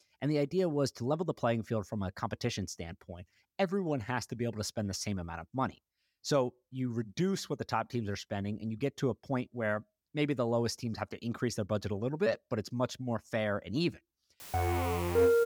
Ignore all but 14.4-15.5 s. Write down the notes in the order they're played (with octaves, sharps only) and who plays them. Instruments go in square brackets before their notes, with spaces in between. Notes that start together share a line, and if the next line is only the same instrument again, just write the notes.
[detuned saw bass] F2 [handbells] F#5
[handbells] A#4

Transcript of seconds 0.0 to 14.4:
And the idea was to level the playing field from a competition standpoint. Everyone has to be able to spend the same amount of money. So you reduce what the top teams are spending and you get to a point where maybe the lowest teams have to increase their budget a little bit, but it's much more fair and even.